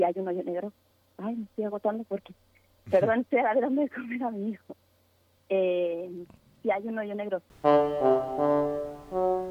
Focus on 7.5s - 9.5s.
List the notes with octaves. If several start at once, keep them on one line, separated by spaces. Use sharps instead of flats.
D3
C3
D3
F#3